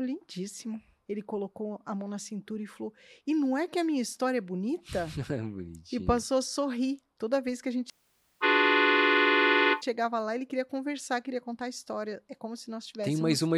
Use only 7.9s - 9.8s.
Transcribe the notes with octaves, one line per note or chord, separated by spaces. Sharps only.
D4 F4 F#4 G#4 B4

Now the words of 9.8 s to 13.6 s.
chegava lá, ele queria conversar, queria contar a história. É como se nós tivéssemos. Tem mais uma